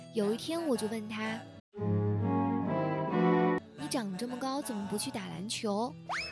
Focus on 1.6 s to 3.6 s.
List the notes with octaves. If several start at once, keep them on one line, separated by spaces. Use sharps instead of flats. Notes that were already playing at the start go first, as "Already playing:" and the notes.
G#2 F3 G#3
F#3 A#3 C#4
D#3 G3 C4 E4
F3 A3 D4 F#4 B4